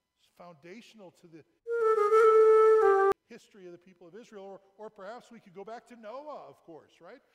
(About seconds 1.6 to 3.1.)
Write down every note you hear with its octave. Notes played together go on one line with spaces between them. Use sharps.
A#4
A4
G#4
A4
A#4
A4
G4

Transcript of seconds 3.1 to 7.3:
history of the people of Israel. Or, or perhaps we could go back to Noah, of course, right?